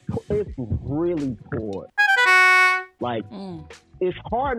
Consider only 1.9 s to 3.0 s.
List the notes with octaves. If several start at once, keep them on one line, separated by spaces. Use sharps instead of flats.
G#5
G5
B4
F#4